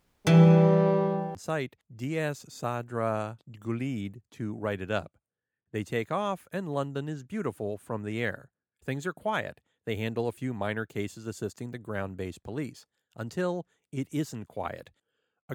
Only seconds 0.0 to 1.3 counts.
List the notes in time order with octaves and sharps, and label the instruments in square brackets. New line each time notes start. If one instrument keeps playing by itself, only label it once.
[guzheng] E3 [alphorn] G3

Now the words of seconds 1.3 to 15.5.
site, DC Sahra Guleed, to write it up. They take off, and London is beautiful from the air. Things are quiet. They handle a few minor cases assisting the ground based police until it isn't quiet. A